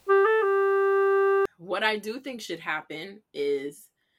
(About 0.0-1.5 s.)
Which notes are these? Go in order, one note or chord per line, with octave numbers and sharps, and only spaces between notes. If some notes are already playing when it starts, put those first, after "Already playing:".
G4
A4
G4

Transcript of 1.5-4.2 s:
What I do think should happen is